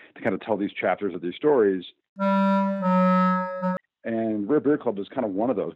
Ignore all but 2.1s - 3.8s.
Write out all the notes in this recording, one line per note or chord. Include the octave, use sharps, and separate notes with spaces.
G3
F#3
F#3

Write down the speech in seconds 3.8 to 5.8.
And Rare Beer Club is kind of one of those.